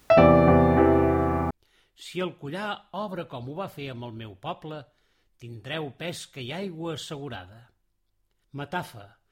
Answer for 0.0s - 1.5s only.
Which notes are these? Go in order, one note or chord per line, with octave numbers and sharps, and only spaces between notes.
E5
E2 C3 E3 D5
E2 C3 E3
C3 E3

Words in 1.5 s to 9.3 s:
Si el collar obre com ho va fer amb el meu poble, tindreu pesca i aigua assegurada. Matafa,